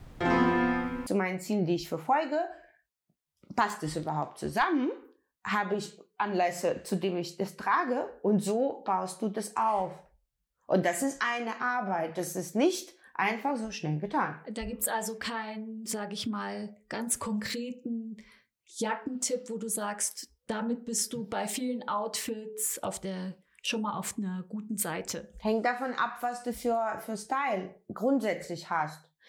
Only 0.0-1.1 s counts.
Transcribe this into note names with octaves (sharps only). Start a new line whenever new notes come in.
F3 B3 C4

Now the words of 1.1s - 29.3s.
zu meinen Zielen, die ich verfolge? Passt es überhaupt zusammen? Habe ich Anlässe, zu dem ich das trage? Und so baust du das auf. Und das ist eine Arbeit. Das ist nicht einfach so schnell getan. Da gibt's also keinen, sage ich mal, ganz konkreten Jackentipp, wo du sagst, damit bist du bei vielen Outfits auf der schon mal auf einer guten Seite. Hängt davon ab, was du für, für Style grundsätzlich hast.